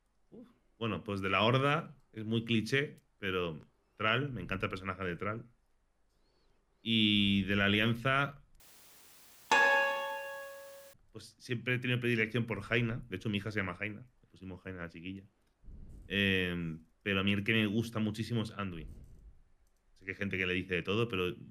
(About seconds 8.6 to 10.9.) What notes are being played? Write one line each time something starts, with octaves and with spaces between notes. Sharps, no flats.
C#5 G#5 A5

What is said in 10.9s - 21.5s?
pues siempre he tenido predilección por Jaina. De hecho, mi hija se llama Jaina. Le pusimos Jaina a la chiquilla. Eh, pero a mí el que me gusta muchísimo es Anduin. Sé que hay gente que le dice de todo, pero